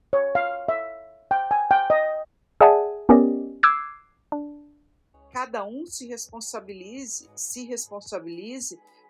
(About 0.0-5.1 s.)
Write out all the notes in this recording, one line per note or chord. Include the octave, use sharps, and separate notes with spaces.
C#5
F5
E5
G5
G#5
G5
D#5
G#4 D5 E5 F#5 G#5 A5
B3 C#4 G4 A#4 D5 D#5
D6 E6 F#6 G#6 C7
D4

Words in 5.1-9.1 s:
cada um se responsabilize, se responsabilize